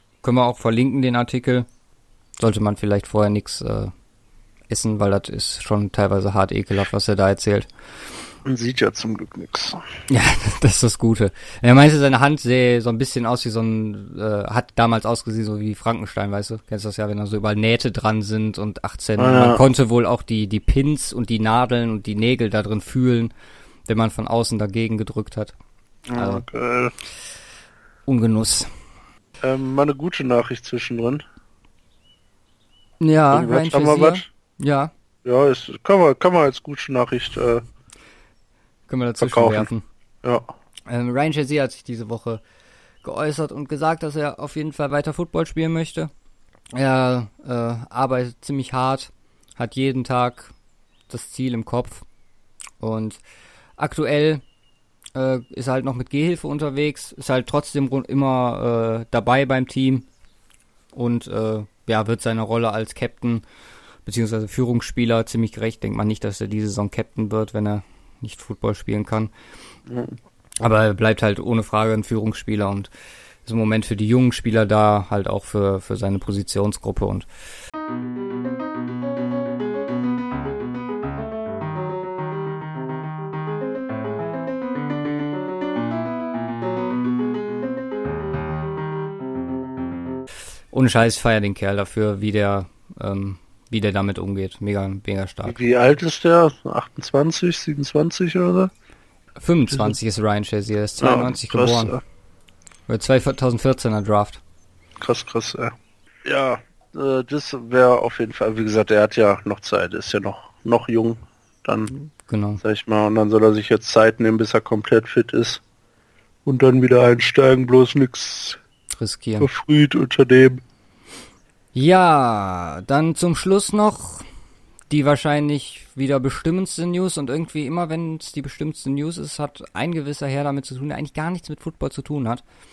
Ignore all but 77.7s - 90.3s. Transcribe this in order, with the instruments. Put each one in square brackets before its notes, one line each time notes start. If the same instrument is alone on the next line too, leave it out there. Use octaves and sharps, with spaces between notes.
[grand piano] D#4
B2
B2
G3
B2
C4
D#4
B2
B2
C#4
B2
C#4
B2
G#3
C#4
B2
B3
B3
C#2
G#3
B2
B3
G#3
C#2
A3
A3
G2
D#3
F#3
F#3
F#3
D#3
G3
D#3
D#3
C3
D#3
D#3
G3
D#3
G#3
C4
C4
A2
G#3
E3
C4
C4
B3
D3
D4
D3
D4
F#3
F#3
D4
A#2
E4
B3
E4
A#2
A#2
F#3
B3
B2
B2
G#3
G#3
B2
C4
C4
G#3
D#2
G3
D#2
D#3
G3
D#3
G3
G3
C3
F2
C3
C3
F2
F2
C3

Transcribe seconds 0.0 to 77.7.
können wir auch verlinken den Artikel, sollte man vielleicht vorher nichts äh, essen, weil das ist schon teilweise hart ekelhaft, was er da erzählt. Man sieht ja zum Glück nichts. Ja, das ist das Gute. Er meinte, seine Hand sähe so ein bisschen aus wie so ein, äh, hat damals ausgesehen so wie Frankenstein, weißt du? Kennst du das ja, wenn da so überall Nähte dran sind und 18. Ah, ja. Man konnte wohl auch die, die Pins und die Nadeln und die Nägel da drin fühlen, wenn man von außen dagegen gedrückt hat. Also, Ja, geil. Ungenuss. Ähm, mal eine gute Nachricht zwischendrin. Ja, Irgendwas? Shazier. was? Ja, Ja, ist, kann man, kann man als gute Nachricht, äh, können wir dazwischen Verkaufen. werfen. ja. Ähm, Ryan Shazier hat sich diese Woche geäußert und gesagt, dass er auf jeden Fall weiter Football spielen möchte. Er äh, arbeitet ziemlich hart, hat jeden Tag das Ziel im Kopf und aktuell äh, ist er halt noch mit Gehhilfe unterwegs, ist halt trotzdem immer äh, dabei beim Team und äh, ja, wird seiner Rolle als Captain beziehungsweise Führungsspieler ziemlich gerecht. Denkt man nicht, dass er diese Saison Captain wird, wenn er nicht Football spielen kann. Aber er bleibt halt ohne Frage ein Führungsspieler und ist im Moment für die jungen Spieler da, halt auch für, für seine Positionsgruppe und